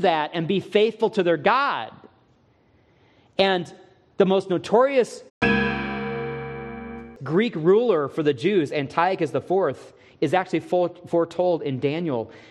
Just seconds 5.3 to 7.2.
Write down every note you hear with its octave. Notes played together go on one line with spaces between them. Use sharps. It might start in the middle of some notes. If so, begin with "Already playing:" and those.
C#2 A#3 G6 G#6 D#7 E7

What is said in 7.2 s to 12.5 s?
Greek ruler for the Jews, Antiochus IV, is actually foretold in Daniel